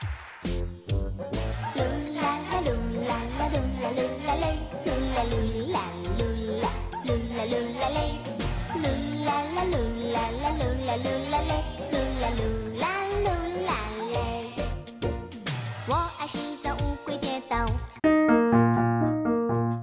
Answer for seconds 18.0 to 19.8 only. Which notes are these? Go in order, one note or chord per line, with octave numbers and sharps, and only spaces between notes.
D#4
A#3
A#2
A#2
D#4
A#3
A#2